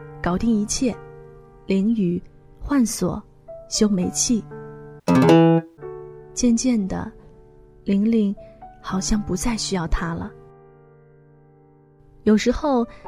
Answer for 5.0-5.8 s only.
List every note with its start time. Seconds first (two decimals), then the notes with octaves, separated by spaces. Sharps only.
5.08 F2
5.15 C3
5.22 E2
5.29 E3